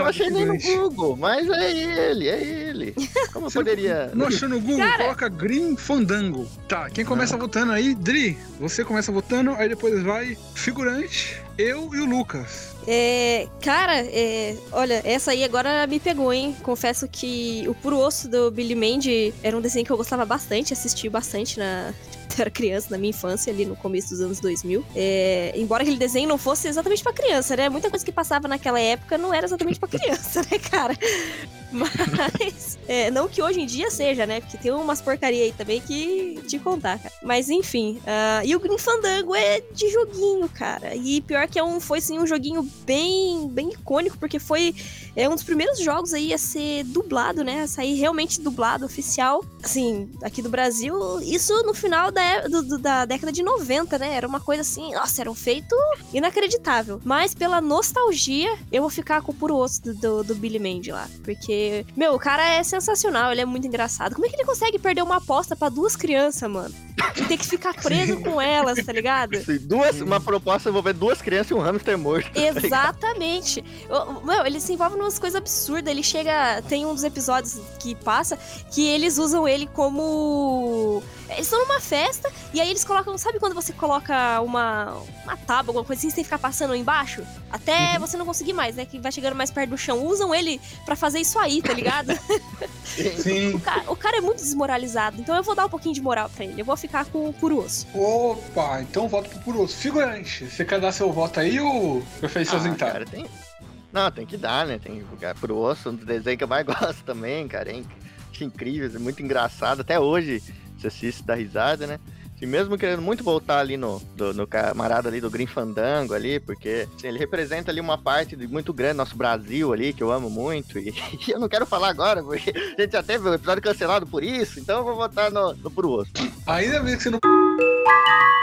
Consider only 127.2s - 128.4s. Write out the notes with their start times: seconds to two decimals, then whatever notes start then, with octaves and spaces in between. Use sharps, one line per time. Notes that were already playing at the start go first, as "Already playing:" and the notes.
127.23 D#4 F#4 D#6
127.58 B4 E7
127.86 A5 A#5 C6 D6 G#6 B6
128.06 D#6 G#6 A#6 F#7
128.20 C#6 B6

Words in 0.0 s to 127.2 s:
não achei nem no. Google, mas é ele, é ele. Como eu Você poderia. Não achou no Google? Cara- Coloca Green Fandango. Tá, quem começa votando aí? Dri, você começa votando, aí depois vai figurante, eu e o Lucas. É, cara, é, olha, essa aí agora me pegou, hein? Confesso que o Puro Osso do Billy Mandy era um desenho que eu gostava bastante, assisti bastante na. Eu era criança, na minha infância, ali no começo dos anos 2000. É, embora aquele desenho não fosse exatamente pra criança, né? Muita coisa que passava naquela época não era exatamente pra criança, né, cara? Mas, é, não que hoje em dia seja, né? Porque tem umas porcaria aí também que te contar, cara. Mas enfim, ah, e o Green Fandango é de joguinho, cara. E pior que é um, foi sim um joguinho bem, bem icônico, porque foi é um dos primeiros jogos aí a ser dublado, né? A sair realmente dublado, oficial. Assim, aqui do Brasil, isso no final da, é- do- do- da década de 90, né? Era uma coisa assim, nossa, era um feito inacreditável. Mas pela nostalgia, eu vou ficar com o puro osso do, do, do Billy Mandy lá. Porque, meu, o cara é sensacional, ele é muito engraçado. Como é que ele consegue perder uma aposta pra duas crianças, mano? E ter que ficar preso com elas, tá ligado? Assim, Duas, uma proposta envolvendo duas crianças e um hamster morto. tá? Exatamente. Meu, ele se envolve numas coisas absurdas. Ele chega. Tem um dos episódios que passa que eles usam ele como. Eles estão numa festa e aí eles colocam. Sabe quando você coloca uma, uma tábua, alguma coisa assim, você tem que ficar passando embaixo? Até você não conseguir mais, né? Que vai chegando mais perto do chão. Usam ele pra fazer isso aí, tá ligado? Sim. o, cara, o cara é muito desmoralizado. Então eu vou dar um pouquinho de moral pra ele. Eu vou ficar com o puro osso. Opa, então voto pro puro osso. Figurante, você quer dar seu voto aí ou prefere se Ah, ausentar? cara, tem... Não, tem que dar, né? Tem que jogar pro osso, um dos desenhos que eu mais gosto também, cara. É incrível, é muito engraçado. Até hoje você assiste dá risada, né? E mesmo querendo muito voltar ali no, do- no camarada ali do Green Fandango ali, porque assim, ele representa ali uma parte de muito grande do nosso Brasil ali, que eu amo muito. E, e eu não quero falar agora, porque a gente já teve um episódio cancelado por isso, então eu vou votar no, no pro osso. Ainda bem que você não.